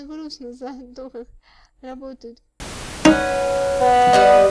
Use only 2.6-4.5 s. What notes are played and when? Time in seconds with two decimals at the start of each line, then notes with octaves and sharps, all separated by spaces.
3.05 C#4 D#4 B4 F#5
3.81 B3
4.13 G3 B4 D#5